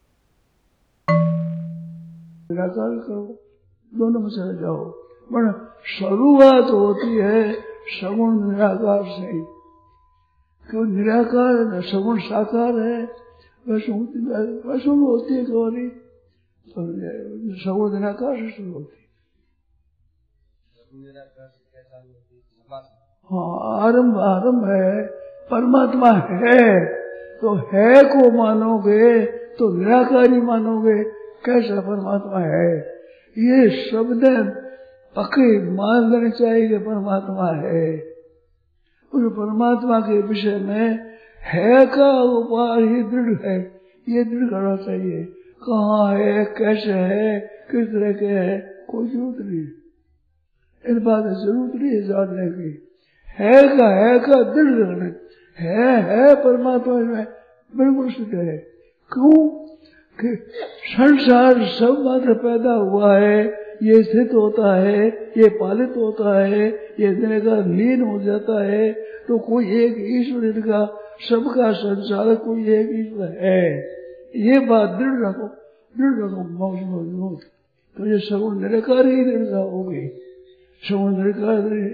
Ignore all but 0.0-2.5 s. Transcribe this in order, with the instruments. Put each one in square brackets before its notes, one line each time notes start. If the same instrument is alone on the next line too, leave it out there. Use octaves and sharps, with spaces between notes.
[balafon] E3 D5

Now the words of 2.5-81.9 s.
निराकार करो दोनों में चले जाओ। पर शुरुआत होती है सगुण निराकार से क्यों निराकार सगुण साकार है शुरू होती है गौरी तो सगुण निराकार से शुरू होती है। हाँ आरंभ आरंभ है परमात्मा है। तो है को मानोगे तो निराकारी मानोगे कैसा परमात्मा है? ये शब्द पक्के मान लेने चाहिए कि परमात्मा है। उस परमात्मा के विषय में है का उपाय ही दृढ़ है, ये दृढ़ करना चाहिए। कहाँ है, कैसे है, किस तरह के है, कोई ज़रूरत नहीं। इन बात ज़रूरत नहीं है जानने की। है का है का दृढ़ रखने है है परमात्मा में बिल्कुल सिद्ध है। क्यों? कि संसार सब मात्र पैदा हुआ है ये स्थित होता है ये पालित होता है ये का लीन हो जाता है तो कोई एक ईश्वर का सबका संचालक कोई एक ईश्वर है ये बात दृढ़ रखो दृढ़ रखो मौज मौज तो ये सगुण निरकार ही दृढ़ता होगी सगुण निरकार